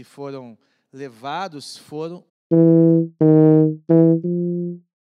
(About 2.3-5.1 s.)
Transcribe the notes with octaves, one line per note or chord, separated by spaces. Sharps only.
E3
D#3
E3
F3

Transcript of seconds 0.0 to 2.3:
e foram levados foram